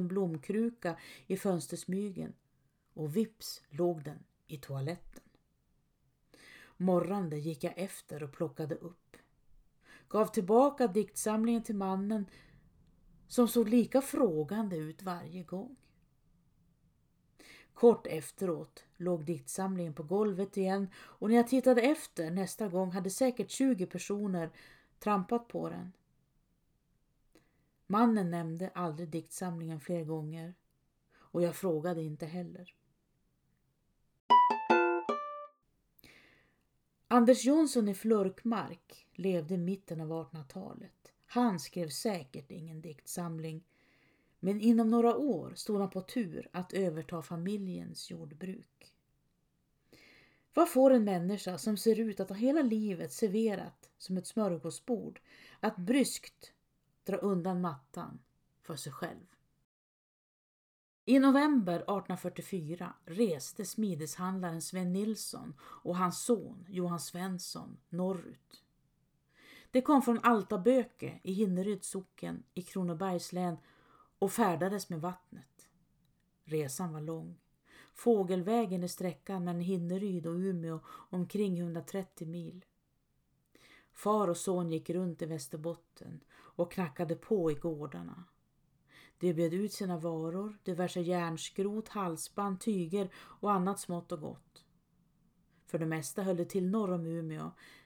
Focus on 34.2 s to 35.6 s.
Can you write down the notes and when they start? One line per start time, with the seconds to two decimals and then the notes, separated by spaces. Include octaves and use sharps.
34.30 B5
34.50 A5
34.70 F4 B4 A5
35.09 D5